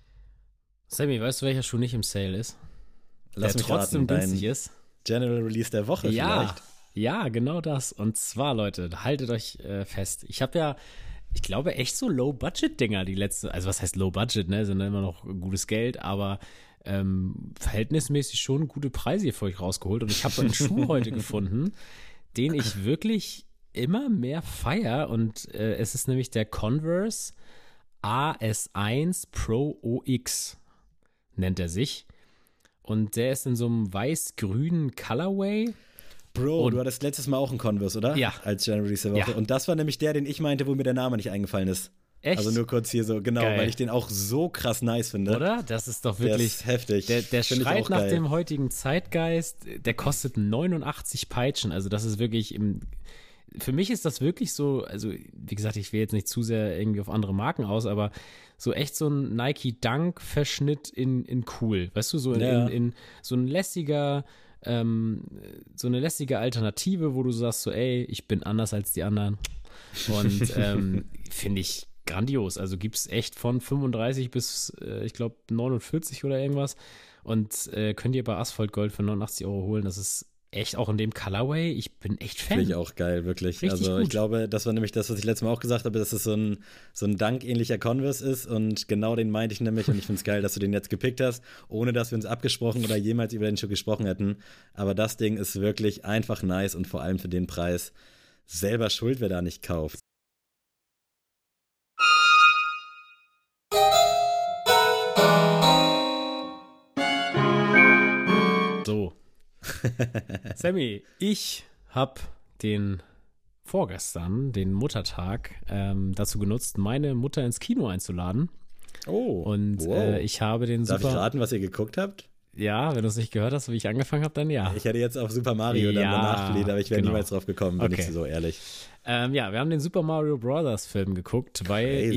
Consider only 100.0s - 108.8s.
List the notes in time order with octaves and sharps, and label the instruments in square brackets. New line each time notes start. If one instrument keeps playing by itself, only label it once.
[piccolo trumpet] D#6 [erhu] F6
[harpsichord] G#4 D#5 G5
E5 F5
A4 B4 E5 F#5 A#5
E3 G3 G#3 D4 D#4
C4 C#4 D#4
[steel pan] C#4 [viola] F5 F#5
[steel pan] C#3 F4 [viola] G#3 E4
[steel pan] C4 F4 [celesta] G6 C#7 D7
[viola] D3 C#6 [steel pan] F#3 G#3